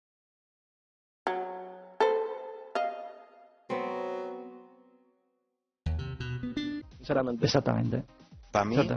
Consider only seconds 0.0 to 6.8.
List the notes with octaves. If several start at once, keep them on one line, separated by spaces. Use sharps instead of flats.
F#3
A4 B4 C5
D#5 F5
F#3 B3 C4
D#2
C3
B2
B3
D4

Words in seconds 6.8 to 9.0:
sinceramente. Exactamente. Para mí,